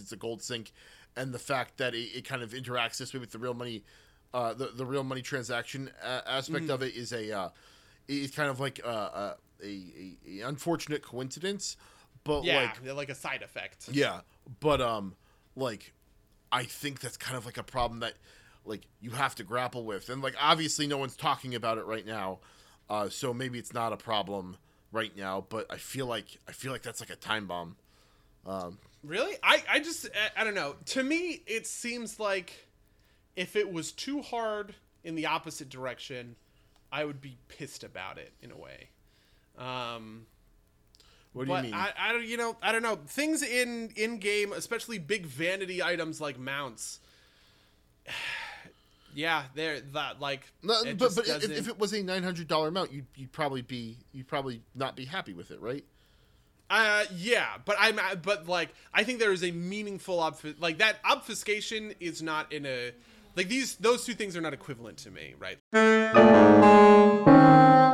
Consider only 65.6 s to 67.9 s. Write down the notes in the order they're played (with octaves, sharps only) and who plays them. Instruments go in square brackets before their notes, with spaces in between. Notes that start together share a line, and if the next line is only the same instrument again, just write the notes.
[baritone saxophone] A3
[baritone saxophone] A#2 [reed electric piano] A3 D5 D#6
[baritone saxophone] G#2
G#3
[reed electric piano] D#3 C#4 [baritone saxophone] C4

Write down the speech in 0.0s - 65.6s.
It's a gold sink, and the fact that it, it kind of interacts this way with the real money, uh, the the real money transaction uh, aspect Mm-hmm. of it is a, uh, it's kind of like uh, a, a, a unfortunate coincidence, but Yeah, like like a side effect. yeah, but um, like, I think that's kind of like a problem that, like, you have to grapple with, and like, obviously, no one's talking about it right now, uh, so maybe it's not a problem right now. But I feel like I feel like that's like a time bomb. Really? I, I just, I, I don't know. To me, it seems like if it was too hard in the opposite direction, I would be pissed about it in a way. Um, What do you mean? I, I don't, you know, I don't know. Things in in game, especially big vanity items like mounts. Yeah, they're that like. no, but but if, if it was a nine hundred dollar amount, you'd you'd probably be you'd probably not be happy with it, right? Uh, yeah, but I'm, but like, I think there is a meaningful obf- like that obfuscation is not in a, like these those two things are not equivalent to me, right?